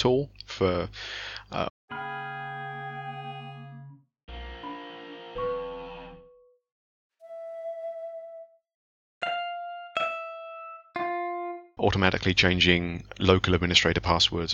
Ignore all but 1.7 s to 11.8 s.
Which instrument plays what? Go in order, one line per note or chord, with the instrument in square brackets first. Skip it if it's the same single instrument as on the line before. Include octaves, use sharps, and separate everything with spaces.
[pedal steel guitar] C#3 B5 F6 [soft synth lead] A#3 [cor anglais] G#4 [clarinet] G5
[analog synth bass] B1 [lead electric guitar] F3 A#3
[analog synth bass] D4 [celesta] B5
[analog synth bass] D#1 [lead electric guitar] F2 [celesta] B4 C#6
[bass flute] E5
[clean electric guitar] F5
E5
F4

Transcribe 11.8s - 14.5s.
automatically changing local administrator passwords